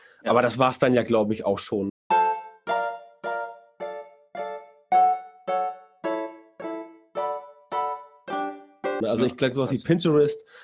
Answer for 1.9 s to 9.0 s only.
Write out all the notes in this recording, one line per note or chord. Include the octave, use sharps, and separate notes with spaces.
A4 C5 F5 A5
A#4 D5 F5 A#5
A#4 D5 F5 A#5
A4 D5 F5
A4 D5 F5
A4 C#5 F#5
A4 C#5 F#5
E4 A4 C#5
E4 A4 C#5
A4 D5 F#5 B5
A4 D5 F#5 B5
D4 G4 C5
D4 G4 C5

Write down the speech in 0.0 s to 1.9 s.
Ja. Aber das war's dann ja, glaube ich, auch schon.